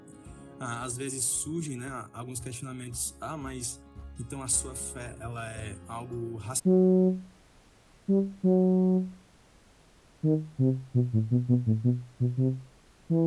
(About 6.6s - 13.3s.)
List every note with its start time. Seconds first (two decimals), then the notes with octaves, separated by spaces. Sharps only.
6.65 F#3
8.08 G3
8.43 F#3
10.23 D#3
10.59 C3
10.94 B2
11.13 A2
11.31 B2
11.48 B2
11.66 A2
11.84 B2
12.20 B2
12.37 C3
13.10 E3